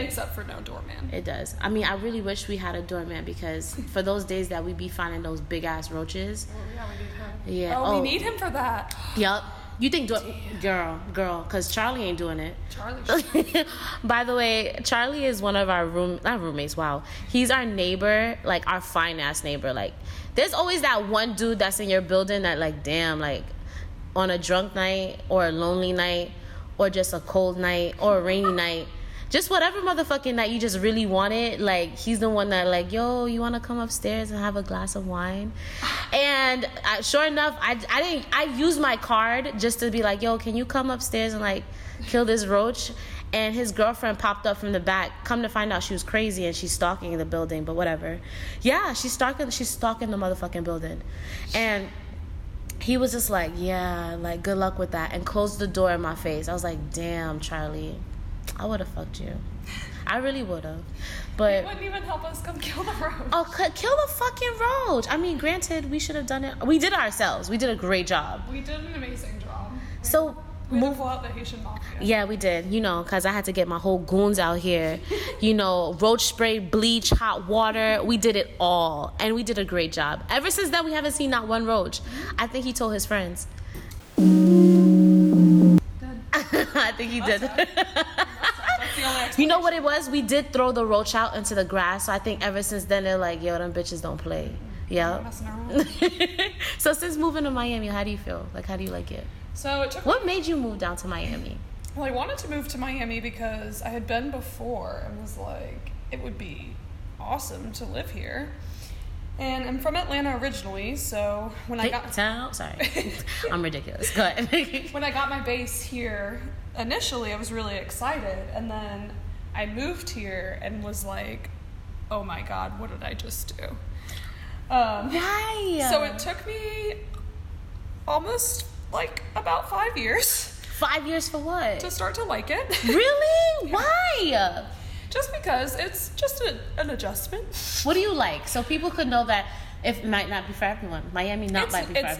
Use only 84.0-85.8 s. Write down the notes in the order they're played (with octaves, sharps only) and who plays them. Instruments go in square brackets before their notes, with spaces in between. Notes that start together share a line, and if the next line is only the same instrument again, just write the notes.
[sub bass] F#3 [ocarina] D#4
[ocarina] F4
D#4
[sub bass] F3
F3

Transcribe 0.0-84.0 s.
makes up for no doorman. It does. I mean, I really wish we had a doorman because for those days that we'd be finding those big ass roaches. oh, yeah, we need him. Yeah. Oh, Oh. we need him for that. Yup. You think, door- girl, girl, because Charlie ain't doing it. Charlie. By the way, Charlie is one of our room not roommates. Wow, he's our neighbor, like our fine ass neighbor. Like, there's always that one dude that's in your building that, like, damn, like, on a drunk night or a lonely night or just a cold night or a rainy night. Just whatever motherfucking night you just really want it, like he's the one that like, yo, you want to come upstairs and have a glass of wine? And I, sure enough, I, I didn't. I used my card just to be like, yo, can you come upstairs and like kill this roach? And his girlfriend popped up from the back. Come to find out, she was crazy and she's stalking the building. But whatever. Yeah, she's stalking. She's stalking the motherfucking building, and he was just like, yeah, like good luck with that, and closed the door in my face. I was like, damn, Charlie, I would have fucked you. I really would have, It but. wouldn't even help us come kill the road. Oh, c- kill the fucking roach. I mean, granted, we should have done it. We did it ourselves. We did a great job. We did an amazing job. So, We pull out the Haitian mafia. Yeah, we did. You know, because I had to get my whole goons out here. You know, roach spray, bleach, hot water. We did it all. And we did a great job. Ever since then, we haven't seen not one roach. Mm-hmm. I think he told his friends.